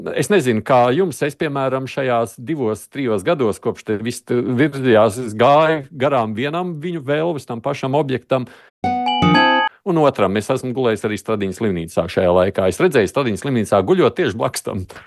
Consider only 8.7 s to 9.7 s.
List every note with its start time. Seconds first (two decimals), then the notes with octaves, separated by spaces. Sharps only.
8.84 B3 F#5
9.06 G#5 F#7
9.22 D#3 F3 D4 D#6 C#7
9.34 C4 E4 A5 G#6 F#7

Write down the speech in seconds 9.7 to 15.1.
un otram. Es esmu gulējis arī Stradīnas slimnīcā šajā laikā. Es redzēju Stradīnas slimnīcā guļot tieši blakus tam,